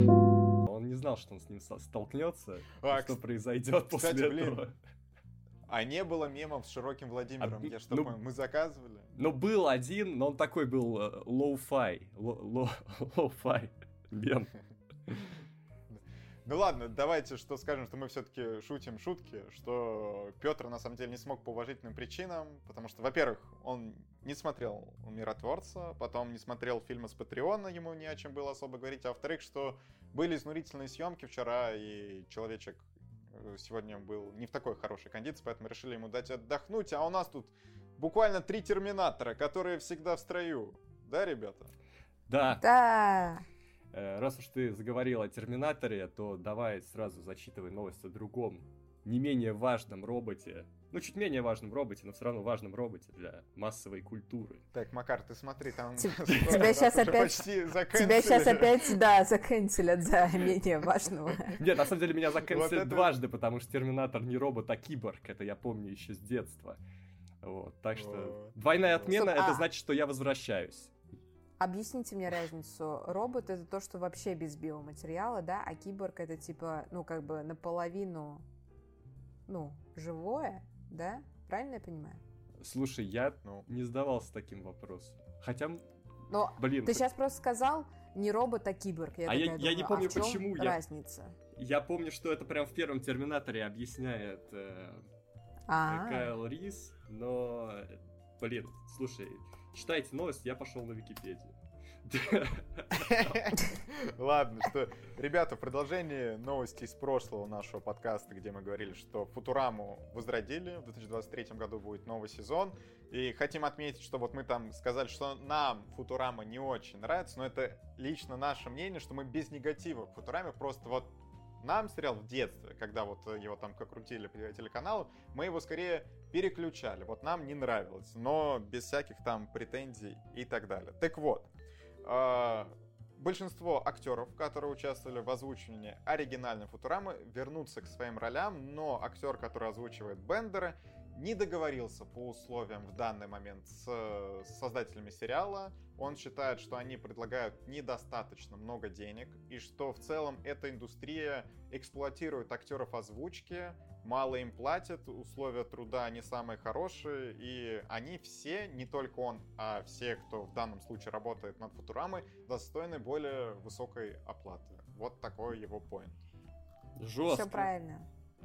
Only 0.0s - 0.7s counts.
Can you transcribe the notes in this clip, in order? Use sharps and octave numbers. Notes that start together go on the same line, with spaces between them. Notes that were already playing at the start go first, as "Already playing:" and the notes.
Already playing: G#2 F#3 B3
F4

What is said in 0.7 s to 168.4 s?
Он не знал, что он с ним столкнется, а, что произойдет после кстати, этого. Блин, а не было мемов с широким Владимиром? А, Я что, ну, мы заказывали? Ну, был один, но он такой был э, low-fi. Low-fi мем. Ну ладно, давайте что скажем, что мы все-таки шутим шутки, что Петр на самом деле не смог по уважительным причинам, потому что, во-первых, он не смотрел «Миротворца», потом не смотрел фильмы с Патреона, ему не о чем было особо говорить, а во-вторых, что были изнурительные съемки вчера, и человечек э, сегодня был не в такой хорошей кондиции, поэтому решили ему дать отдохнуть, а у нас тут буквально три терминатора, которые всегда в строю. Да, ребята? Да. Да. Э, раз уж ты заговорил о Терминаторе, то давай сразу зачитывай новость о другом, не менее важном роботе. Ну, чуть менее важном роботе, но все равно важном роботе для массовой культуры. Так, Макар, ты смотри, там... Тебя сейчас опять... Тебя сейчас опять, да, заканцелят за менее важного. Нет, на самом деле меня заканцелят дважды, потому что Терминатор не робот, а киборг. Это я помню еще с детства. Вот, так что двойная отмена, это а значит, что я возвращаюсь. Объясните мне разницу. Робот это то, что вообще без биоматериала, да, а киборг это типа, ну, как бы наполовину, ну, живое, да? Правильно я понимаю? Слушай, я ну. не задавался таким вопросом. Хотя, Но блин. Ты сейчас просто сказал не робот, а киборг. Я а я, думаю, я не помню, а почему. Разница. Я, я помню, что это прям в первом Терминаторе объясняет э, а Кайл Рис, но, блин, слушай, читайте новость, я пошел на Википедию. Ладно, что, ребята, в продолжении новости из прошлого нашего подкаста, где мы говорили, что Футураму возродили, в 2023 году будет новый сезон, и хотим отметить, что вот мы там сказали, что нам Футурама не очень нравится, но это лично наше мнение, что мы без негатива к Футураме, просто вот нам сериал в детстве, когда вот его там как крутили по телеканалу, мы его скорее переключали. Вот нам не нравилось, но без всяких там претензий и так далее. Так вот, э, большинство актеров, которые участвовали в озвучивании оригинальной Футурамы, вернутся к своим ролям, но актер, который озвучивает Бендера, не договорился по условиям в данный момент с создателями сериала. Он считает, что они предлагают недостаточно много денег и что в целом эта индустрия эксплуатирует актеров озвучки, мало им платят, условия труда не самые хорошие, и они все, не только он, а все, кто в данном случае работает над Футурамой, достойны более высокой оплаты. Вот такой его поинт. Жестко. Все правильно.